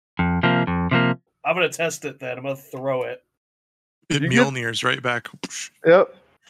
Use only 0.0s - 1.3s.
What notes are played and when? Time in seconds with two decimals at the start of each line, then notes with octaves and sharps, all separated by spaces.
0.19 F2
0.43 C3 F3 A#3
0.67 F2
0.91 C3 F3 A#3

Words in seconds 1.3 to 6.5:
I'm gonna test it then. I'm gonna throw it. It You get- Mjolnir's right back. Yep.